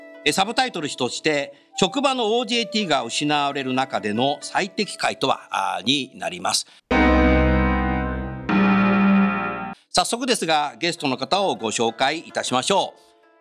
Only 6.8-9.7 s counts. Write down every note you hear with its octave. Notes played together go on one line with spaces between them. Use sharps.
C2 B3 C4 D#4
A#1 G3